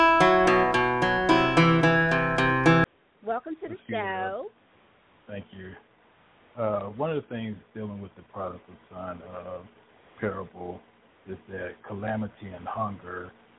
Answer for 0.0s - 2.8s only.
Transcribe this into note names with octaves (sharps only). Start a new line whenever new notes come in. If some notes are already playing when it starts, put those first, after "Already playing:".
Already playing: E4
F#3
B2
B2
F#3
C3 E4
E3
E3
C3
C3
E3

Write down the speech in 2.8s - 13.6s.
Welcome to the show. Thank you. Uh, one of the things dealing with the prodigal son uh, parable is that calamity and hunger